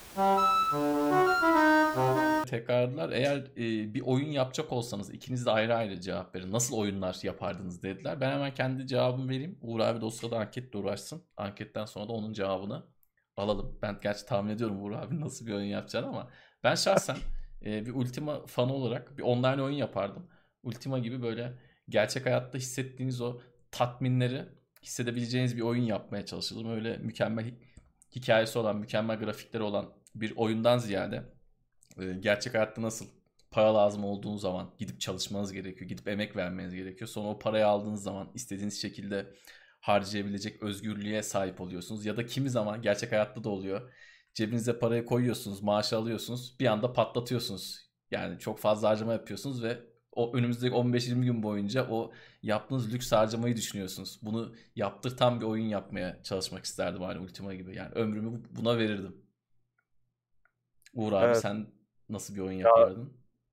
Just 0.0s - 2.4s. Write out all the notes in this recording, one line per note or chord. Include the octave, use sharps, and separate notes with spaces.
G3
E6
D3
D3
F#4
F6
E4
D#4
C3
D#4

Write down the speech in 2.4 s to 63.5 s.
tekrarladılar. Eğer e, bir oyun yapacak olsanız ikiniz de ayrı ayrı cevap verin. Nasıl oyunlar yapardınız dediler. Ben hemen kendi cevabımı vereyim. Uğur abi de o sırada anketle uğraşsın. Anketten sonra da onun cevabını alalım. Ben gerçi tahmin ediyorum Uğur abi nasıl bir oyun yapacağını ama ben şahsen e, bir Ultima fanı olarak bir online oyun yapardım. Ultima gibi böyle gerçek hayatta hissettiğiniz o tatminleri hissedebileceğiniz bir oyun yapmaya çalışırdım. Öyle mükemmel hikayesi olan, mükemmel grafikleri olan bir oyundan ziyade e, gerçek hayatta nasıl para lazım olduğu zaman gidip çalışmanız gerekiyor, gidip emek vermeniz gerekiyor. Sonra o parayı aldığınız zaman istediğiniz şekilde harcayabilecek özgürlüğe sahip oluyorsunuz. Ya da kimi zaman gerçek hayatta da oluyor. Cebinize parayı koyuyorsunuz, maaşı alıyorsunuz, bir anda patlatıyorsunuz. Yani çok fazla harcama yapıyorsunuz ve o önümüzdeki 15-20 gün boyunca o yaptığınız lüks harcamayı düşünüyorsunuz. Bunu yaptırtan bir oyun yapmaya çalışmak isterdim hani Ultima gibi. Yani ömrümü buna verirdim. Uğur abi evet. sen nasıl bir oyun yapardın?